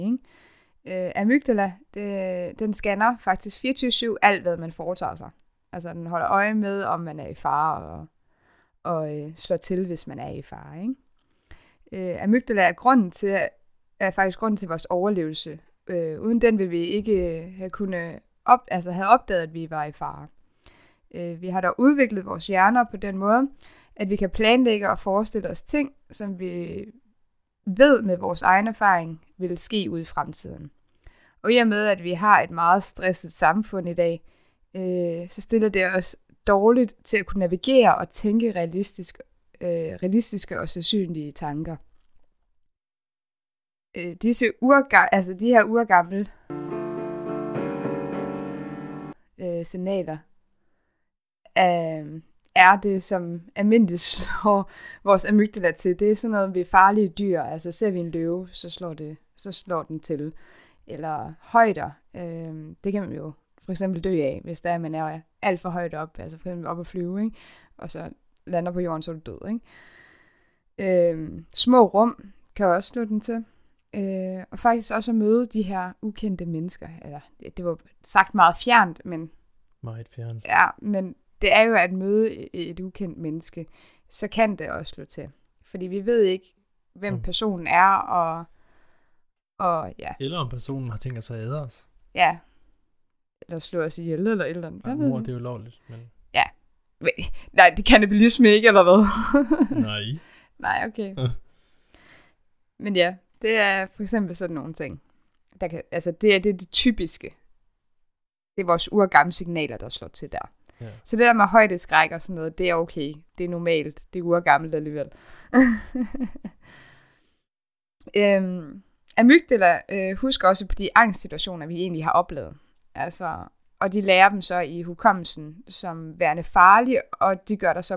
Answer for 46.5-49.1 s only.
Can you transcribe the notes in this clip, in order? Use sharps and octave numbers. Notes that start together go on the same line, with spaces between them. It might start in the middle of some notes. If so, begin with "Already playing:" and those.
Already playing: D3 F3
D3 F3 A3
D3 F3 A3
D3 F3 A3
D#2 D3 G3 A#3 C#4
D#2 D3 G3 A#3 C#4
D3 G3 A#3 C#4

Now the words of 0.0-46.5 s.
Ikke? Øh, amygdala, det, den scanner faktisk 24-7 alt, hvad man foretager sig. Altså, den holder øje med, om man er i fare, og, og øh, slår til, hvis man er i fare. Ikke? Øh, amygdala er, grunden til, er faktisk grunden til vores overlevelse. Øh, uden den vil vi ikke have kunne op, altså have opdaget, at vi var i fare. Øh, vi har dog udviklet vores hjerner på den måde, at vi kan planlægge og forestille os ting, som vi ved med vores egen erfaring vil ske ud i fremtiden. Og i og med, at vi har et meget stresset samfund i dag, øh, så stiller det os dårligt til at kunne navigere og tænke realistisk, øh, realistiske og sandsynlige tanker. Øh, disse urga- altså de her urgamle